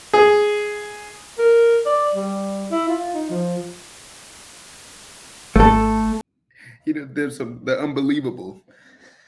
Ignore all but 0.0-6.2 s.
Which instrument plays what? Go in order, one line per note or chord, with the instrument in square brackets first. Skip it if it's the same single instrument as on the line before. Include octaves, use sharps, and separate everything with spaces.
[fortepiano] G#4
[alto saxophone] A#4
D5
G3
E4
F4
D#4
F3
[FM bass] G#1 [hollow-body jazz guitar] A3 A4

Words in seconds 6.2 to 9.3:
he did some the unbelievable.